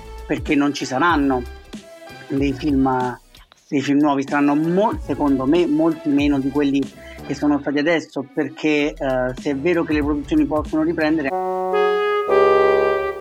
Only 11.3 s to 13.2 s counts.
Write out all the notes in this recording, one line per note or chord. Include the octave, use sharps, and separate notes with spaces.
F#3
G#4
C#2 G4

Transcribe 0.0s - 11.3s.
perché non ci saranno dei film, dei film nuovi, saranno mo- secondo me molti meno di quelli che sono stati adesso, perché eh, se è vero che le produzioni possono riprendere, è